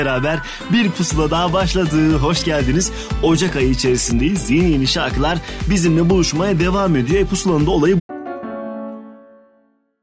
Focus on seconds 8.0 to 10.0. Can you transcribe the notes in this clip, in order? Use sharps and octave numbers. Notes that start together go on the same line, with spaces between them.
D4 F#4
C#4 F4
A3 C#4